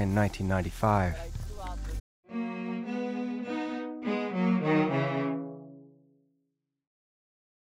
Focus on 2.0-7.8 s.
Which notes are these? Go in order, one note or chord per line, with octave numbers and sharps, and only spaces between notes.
F#3 A#3
G#3 B3
B3 D#4
G#3 B3
F#3 A#3
D#3 F#3
C#3 E3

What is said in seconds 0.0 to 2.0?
in 1995.